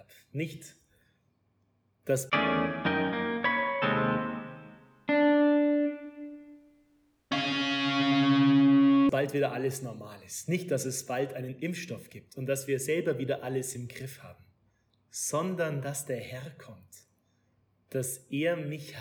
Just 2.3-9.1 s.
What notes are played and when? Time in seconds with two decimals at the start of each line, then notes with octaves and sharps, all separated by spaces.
2.33 E2 D#3 A3 C#4 G#4 D5
2.85 F#2 D#4 A#4 G5
3.13 A#3
3.44 C#5 B5
3.82 D#2 C3 G#3 C4 A4
5.09 D4
7.32 C#4 F5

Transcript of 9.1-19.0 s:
bald wieder alles normal ist. Nicht, dass es bald einen Impfstoff gibt und dass wir selber wieder alles im Griff haben. Sondern, dass der Herr kommt. Dass er mich